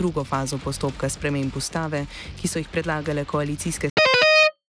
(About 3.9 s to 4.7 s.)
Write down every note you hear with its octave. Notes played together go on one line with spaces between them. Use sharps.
D#5
C5
B4
D#5